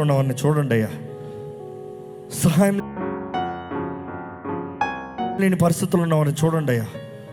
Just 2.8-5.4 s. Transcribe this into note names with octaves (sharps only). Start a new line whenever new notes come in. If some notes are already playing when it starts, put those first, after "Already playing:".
Already playing: C#2
C#3 F#3
F2 F#5
C#3 F3
F2
C#3 F3
C2 G#5
A#2 F#3 F#5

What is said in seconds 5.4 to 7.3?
లేని పరిస్థితులు ఉన్నవారిని చూడండి అయ్యా